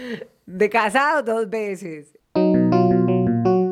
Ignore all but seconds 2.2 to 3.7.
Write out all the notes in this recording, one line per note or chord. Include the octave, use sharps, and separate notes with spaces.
F#3 D#4
B2
F#3 F4
B2
F#3
A#2
F#3 F#4